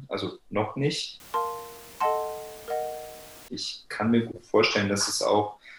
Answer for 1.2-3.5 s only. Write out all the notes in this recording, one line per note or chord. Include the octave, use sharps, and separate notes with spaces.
A#4 F5 A5 C6
A4 D#5 F#5 A5 C6
A#4 D#5 F#5